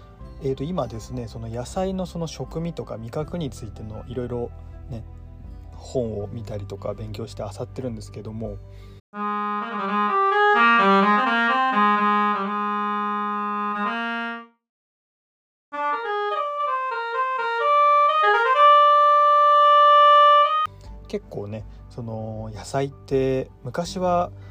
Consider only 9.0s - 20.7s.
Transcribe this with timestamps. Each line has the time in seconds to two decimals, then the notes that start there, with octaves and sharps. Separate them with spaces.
9.14 G#3
9.61 A#3
9.70 G#3
9.78 G3
9.88 G#3
10.09 G4
10.31 G#4
10.55 A#3
10.79 G3
11.02 G#3
11.17 C4
11.26 A#3
11.49 C4
11.73 G#3
11.97 G#3
12.34 G3
12.44 G#3
13.74 G#3
13.85 A#3
15.73 D4
15.93 A#4
16.04 G#4
16.31 D#5
16.36 D5
16.60 D5
16.67 C5
16.91 A#4
17.14 C5
17.38 A#4
17.61 D5
18.08 D#5
18.23 G#4
18.34 A#4
18.45 C5
18.55 D5
20.44 D#5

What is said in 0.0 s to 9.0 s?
えー、と今ですねその野菜のその食味とか味覚についてのいろいろね本を見たりとか勉強して漁ってるんですけども